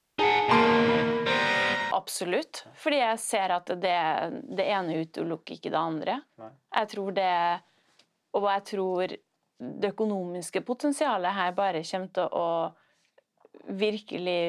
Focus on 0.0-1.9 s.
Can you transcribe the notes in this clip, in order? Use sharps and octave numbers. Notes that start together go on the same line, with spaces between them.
D#4 G#4 F#5 G#5 A5
D#2 B2 A#3 A5 C6 D7
B5
G3 B3 C5 A#5